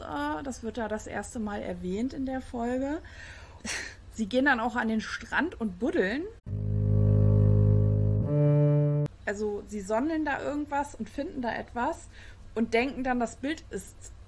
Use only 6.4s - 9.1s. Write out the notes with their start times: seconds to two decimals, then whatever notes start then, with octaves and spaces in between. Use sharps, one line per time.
6.50 G#1
8.25 D3